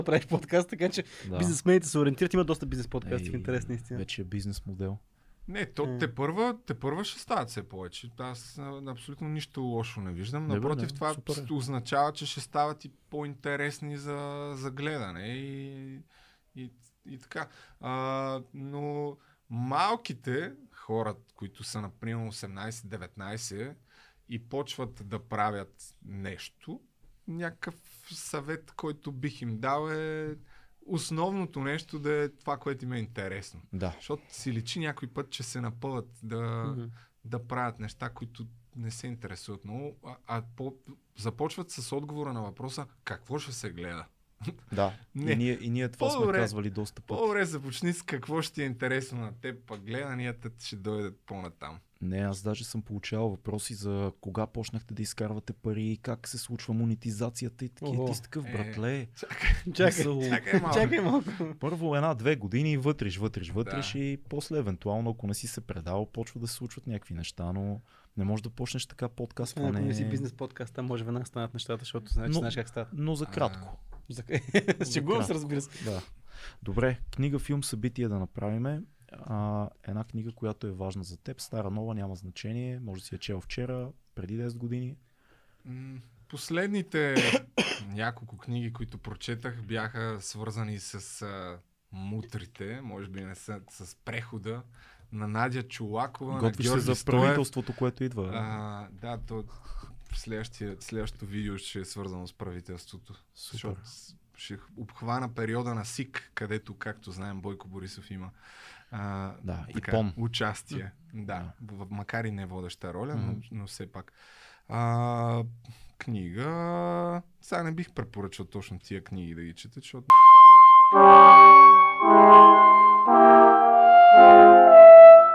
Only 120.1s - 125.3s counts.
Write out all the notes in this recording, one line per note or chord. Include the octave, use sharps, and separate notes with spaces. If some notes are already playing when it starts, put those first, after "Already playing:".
Already playing: C6
G3 C#4 G4 C#6
G#3 E4 G4 C6
A#3 E4 G4 G5
F5
G#3 C4 F4
E5